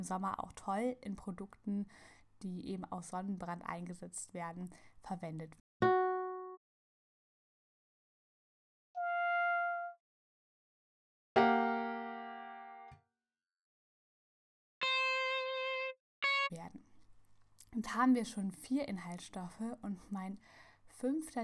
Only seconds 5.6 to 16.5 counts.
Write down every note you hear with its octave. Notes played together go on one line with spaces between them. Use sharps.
F#4
F5
A#3 G4 F5 F#5
C5
C#5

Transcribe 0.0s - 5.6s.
Sommer auch toll in Produkten, die eben aus Sonnenbrand eingesetzt werden, verwendet